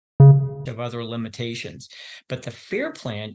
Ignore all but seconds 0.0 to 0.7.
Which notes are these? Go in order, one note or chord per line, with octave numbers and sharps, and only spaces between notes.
C#3